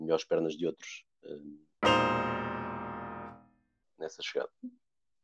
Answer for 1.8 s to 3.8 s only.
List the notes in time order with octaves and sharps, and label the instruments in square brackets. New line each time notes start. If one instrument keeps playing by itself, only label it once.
[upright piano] E1 A#2 D#4 C5 F7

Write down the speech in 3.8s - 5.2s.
nessa chegada?